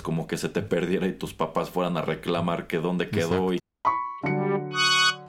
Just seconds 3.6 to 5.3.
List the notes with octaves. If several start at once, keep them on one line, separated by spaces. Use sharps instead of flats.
B5 C#6
D3 F#3 G3 C#7
C#6 D#6 F#6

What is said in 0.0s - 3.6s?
como que se te perdiera y tus papás fueran a reclamar que dónde quedó y